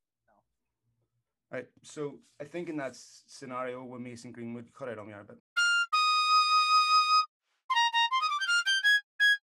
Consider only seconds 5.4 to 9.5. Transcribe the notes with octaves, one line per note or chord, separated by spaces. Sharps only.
F6
D#6
C6
A#5
A#5
C6
D#6
D6
G6
F6
G6
G#6
G#6